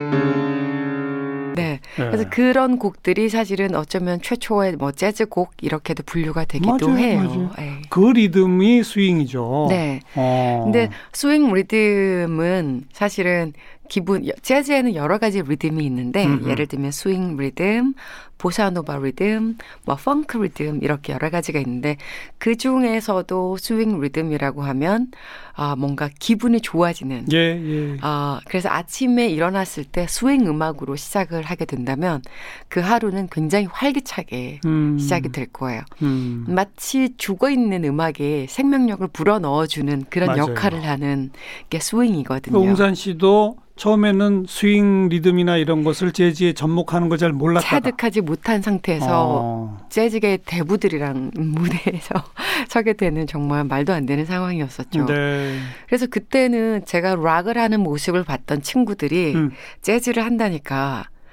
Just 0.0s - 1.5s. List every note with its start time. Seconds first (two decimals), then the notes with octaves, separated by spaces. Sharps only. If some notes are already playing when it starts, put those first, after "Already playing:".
Already playing: D3
0.12 C#3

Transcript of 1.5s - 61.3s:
네. 네. 그래서 그런 곡들이 사실은 어쩌면 최초의 뭐 재즈 곡 이렇게도 분류가 되기도 맞아요, 해요. 맞아요. 네. 그 리듬이 스윙이죠. 네. 어. 근데 스윙 리듬은 사실은 기분 재즈에는 여러 가지 리듬이 있는데 음흠. 예를 들면 스윙 리듬, 보사노바 리듬, 뭐 펑크 리듬 이렇게 여러 가지가 있는데 그 중에서도 스윙 리듬이라고 하면 아 뭔가 기분이 좋아지는. 예, 예. 아 그래서 아침에 일어났을 때 스윙 음악으로 시작을 하게 된다면 그 하루는 굉장히 활기차게 음. 시작이 될 거예요. 음. 마치 죽어 있는 음악에 생명력을 불어 넣어주는 그런 맞아요. 역할을 하는 게 스윙이거든요. 옹산 씨도 처음에는 스윙 리듬이나 이런 것을 재즈에 접목하는 걸 잘 몰랐다. 차득하지 못한 상태에서 어. 재즈계 대부들이랑 무대에서 서게 되는 정말 말도 안 되는 상황이었었죠. 네. 그래서 그때는 제가 락을 하는 모습을 봤던 친구들이 음. 재즈를 한다니까